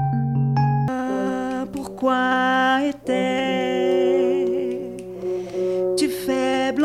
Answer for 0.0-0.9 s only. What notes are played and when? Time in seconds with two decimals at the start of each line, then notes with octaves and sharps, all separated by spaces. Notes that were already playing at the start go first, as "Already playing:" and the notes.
Already playing: C#3 G5
0.13 A#3
0.35 C#3
0.57 C#3 G#5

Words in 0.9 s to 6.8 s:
pourquoi était-tu faible